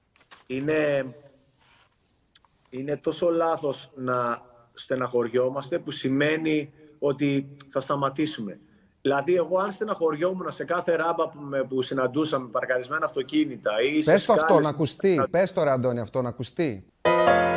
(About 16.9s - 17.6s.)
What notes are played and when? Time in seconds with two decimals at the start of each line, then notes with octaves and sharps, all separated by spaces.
17.05 F3 B4 D#5
17.18 D#5
17.26 F1 C#5 F5